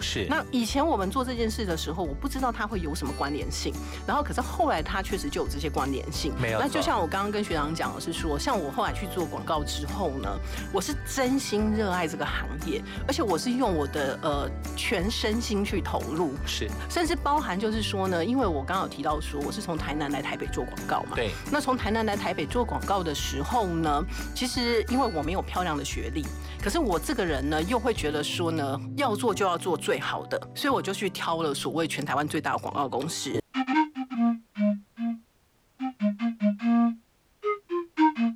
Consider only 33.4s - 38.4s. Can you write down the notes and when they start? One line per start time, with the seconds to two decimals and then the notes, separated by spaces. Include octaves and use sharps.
33.54 C4
33.67 C4
33.74 D#4
33.95 C4
34.10 C4
34.15 A#3
34.56 G#3
34.97 A#3
35.79 C4
36.00 G#3
36.19 A#3
36.40 G#3
36.60 A#3
37.43 G#4
37.69 F4
37.97 D#4
38.16 A#3